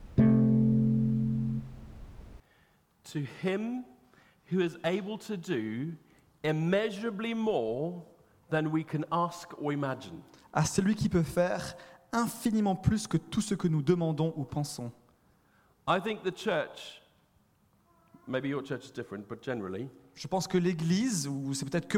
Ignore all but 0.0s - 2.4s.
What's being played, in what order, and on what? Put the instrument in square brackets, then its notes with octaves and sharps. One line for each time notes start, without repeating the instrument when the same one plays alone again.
[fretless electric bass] C3 A3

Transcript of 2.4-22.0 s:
To him who is able to do immeasurably more than we can ask or imagine. À celui qui peut faire infiniment plus que tout ce que nous demandons ou pensons. I think the church, maybe your church is different, but generally, Je pense que l'Église, ou c'est peut-être que